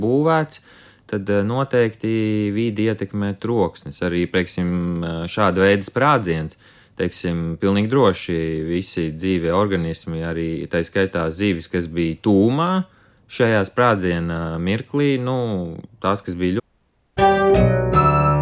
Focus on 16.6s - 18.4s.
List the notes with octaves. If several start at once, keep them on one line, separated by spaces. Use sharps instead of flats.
G3 G4
B1 F#3 D#5
D2 E6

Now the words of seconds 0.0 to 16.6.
būvēts, tad eh, noteikti vidi ietekmē troksnis. Arī, teiksim, eh, šāda veida sprādziens. Teiksim, pilnīgi droši visi dzīvie organismi, arī tā skaitā zivis, kas bija tūmā, šajā sprādziena mirklī, nu, tās, kas bija